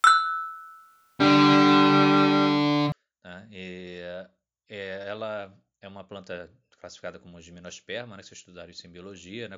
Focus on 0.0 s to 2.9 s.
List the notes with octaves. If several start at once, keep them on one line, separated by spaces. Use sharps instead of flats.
E6 F#6
D3 G3